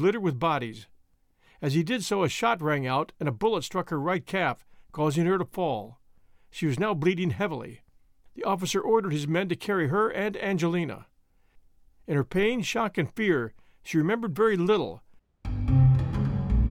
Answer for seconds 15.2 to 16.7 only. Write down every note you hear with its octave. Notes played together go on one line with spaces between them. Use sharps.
G1
C3
F2 E3
C#3 G#3
F#2
A#1